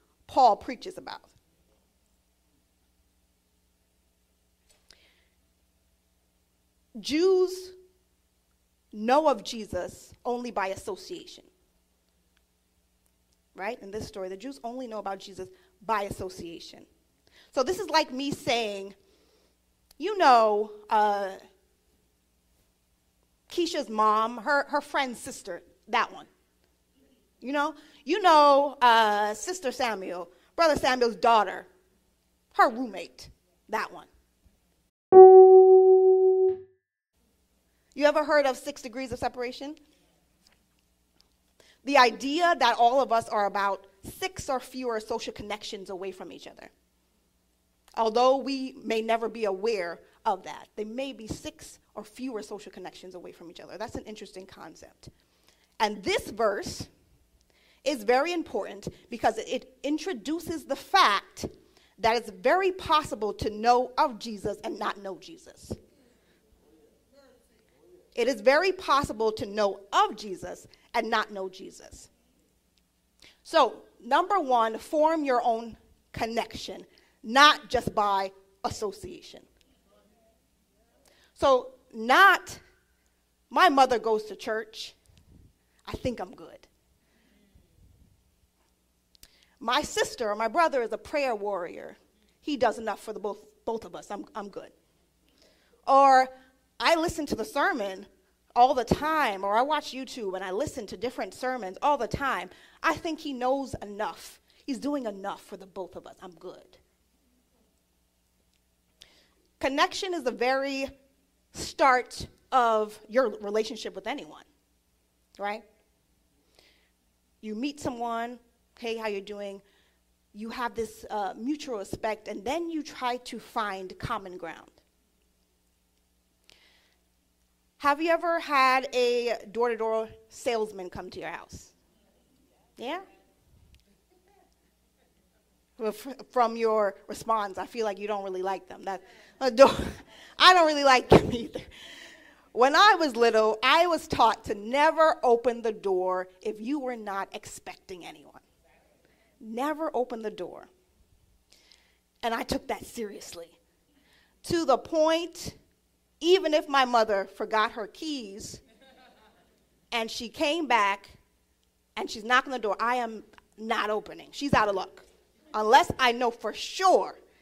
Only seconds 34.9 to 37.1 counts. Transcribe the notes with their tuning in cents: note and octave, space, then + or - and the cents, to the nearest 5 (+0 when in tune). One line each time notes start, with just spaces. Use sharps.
F#4 +30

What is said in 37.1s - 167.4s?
You ever heard of six degrees of separation? The idea that all of us are about six or fewer social connections away from each other. Although we may never be aware of that, they may be six or fewer social connections away from each other. That's an interesting concept. And this verse is very important because it introduces the fact that it's very possible to know of Jesus and not know Jesus. It is very possible to know of Jesus and not know Jesus. So, number one, form your own connection, not just by association. So, not my mother goes to church, I think I'm good. My sister or my brother is a prayer warrior. He does enough for the both, both of us. I'm, I'm good. Or I listen to the sermon all the time, or I watch YouTube and I listen to different sermons all the time. I think he knows enough. He's doing enough for the both of us. I'm good. Connection is a very start of your relationship with anyone, right? You meet someone, hey, how you doing? You have this uh, mutual respect, and then you try to find common ground. Have you ever had a door to door salesman come to your house? Yeah? From your response, I feel like you don't really like them. That, uh, I don't really like them either. When I was little, I was taught to never open the door if you were not expecting anyone. Never open the door. And I took that seriously. To the point even if my mother forgot her keys and she came back and she's knocking the door, I am not opening. She's out of luck. Unless I know for sure